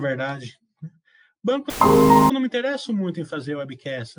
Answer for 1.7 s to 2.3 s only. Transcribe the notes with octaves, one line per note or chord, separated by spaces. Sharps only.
D#2 D#3 G#3 C4 C6
A#5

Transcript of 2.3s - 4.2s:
eu não me interesso muito em fazer webcast,